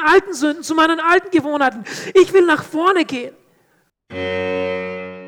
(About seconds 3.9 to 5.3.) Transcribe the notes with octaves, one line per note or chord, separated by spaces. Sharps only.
F#2 F#3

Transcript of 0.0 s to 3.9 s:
alten Sünden, zu meinen alten Gewohnheiten. Ich will nach vorne gehen.